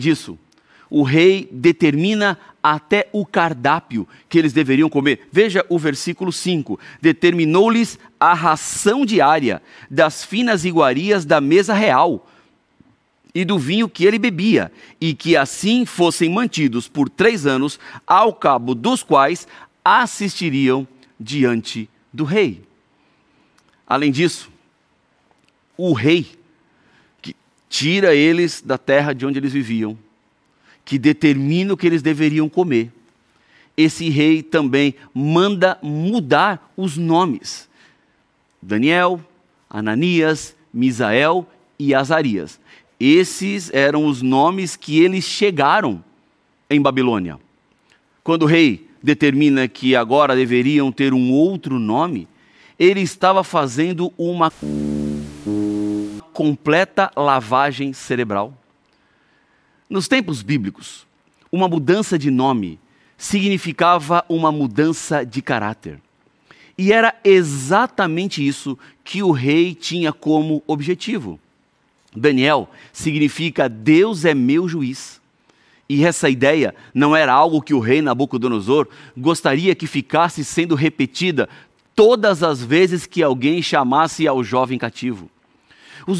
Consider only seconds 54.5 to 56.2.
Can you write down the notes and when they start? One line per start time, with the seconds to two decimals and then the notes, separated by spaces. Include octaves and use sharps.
54.62 D2
55.46 G#2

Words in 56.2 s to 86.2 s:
completa lavagem cerebral. Nos tempos bíblicos, uma mudança de nome significava uma mudança de caráter. E era exatamente isso que o rei tinha como objetivo. Daniel significa Deus é meu juiz. E essa ideia não era algo que o rei Nabucodonosor gostaria que ficasse sendo repetida todas as vezes que alguém chamasse ao jovem cativo. Os